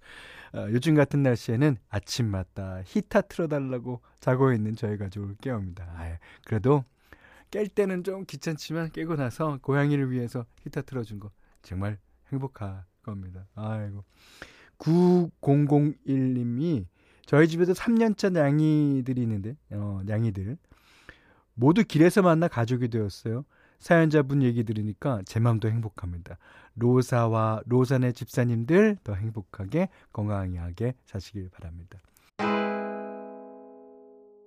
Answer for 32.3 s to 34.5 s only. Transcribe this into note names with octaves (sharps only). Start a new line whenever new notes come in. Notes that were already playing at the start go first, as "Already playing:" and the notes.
G#3 C4 E4 B4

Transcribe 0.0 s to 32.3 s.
어, 요즘 같은 날씨에는 아침마다 히타 틀어달라고 자고 있는 저희 가족을 깨웁니다. 아, 그래도 깰 때는 좀 귀찮지만 깨고 나서 고양이를 위해서 히타 틀어준 거 정말 행복할 겁니다. 아이고. 9001님이 저희 집에도 3년차 냥이들이 있는데, 어, 냥이들. 모두 길에서 만나 가족이 되었어요. 사연자분 얘기 들으니까 제 마음도 행복합니다. 로사와 로사네 집사님들 더 행복하게 건강하게 사시길 바랍니다.